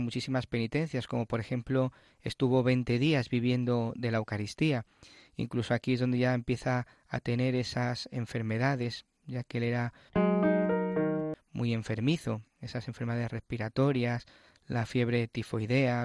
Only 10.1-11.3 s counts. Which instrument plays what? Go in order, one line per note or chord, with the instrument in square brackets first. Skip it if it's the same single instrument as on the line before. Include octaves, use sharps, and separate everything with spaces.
[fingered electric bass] F#3 [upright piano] G#3
[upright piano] D#4
A#4
D#3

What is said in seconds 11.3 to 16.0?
muy enfermizo, esas enfermedades respiratorias, la fiebre tifoidea,